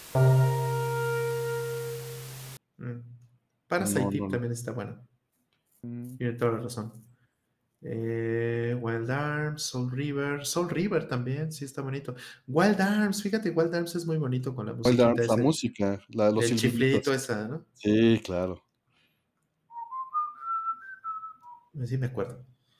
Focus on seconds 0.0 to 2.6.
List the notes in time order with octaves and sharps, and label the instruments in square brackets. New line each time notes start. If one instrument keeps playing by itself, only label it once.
[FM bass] C3 [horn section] A#4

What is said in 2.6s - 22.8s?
Mm. Parasite también está bueno. Mm. Tiene toda la razón. Eh, Wild Arms, Soul River, Soul River también, sí está bonito. Wild Arms, fíjate, Wild Arms es muy bonito con la música. Wild Arms, la música, la, los el chiflito esa, ¿no? Sí, claro. Sí, me acuerdo.